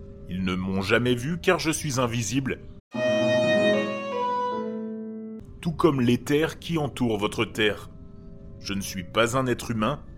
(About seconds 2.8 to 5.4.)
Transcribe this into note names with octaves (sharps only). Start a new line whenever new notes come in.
B2 D#5
A2
B2
B2
F#3
G#3
G#3
C#5
B4
A3